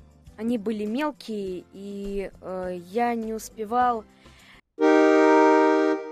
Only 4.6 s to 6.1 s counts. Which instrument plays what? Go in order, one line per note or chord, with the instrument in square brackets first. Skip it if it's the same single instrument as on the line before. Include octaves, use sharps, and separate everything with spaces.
[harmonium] D#4 G4 A#4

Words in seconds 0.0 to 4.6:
они были мелкие, и э, я не успевал